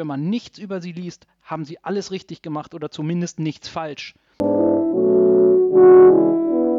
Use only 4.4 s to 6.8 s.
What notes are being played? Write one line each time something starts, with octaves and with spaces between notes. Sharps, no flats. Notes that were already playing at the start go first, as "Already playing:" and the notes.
Already playing: G#2 G#3 B3 D4
E4
B2 F#3 A3 C#4 F#4
C#3 E3 G#3 D4 F#4
E4
B3 D4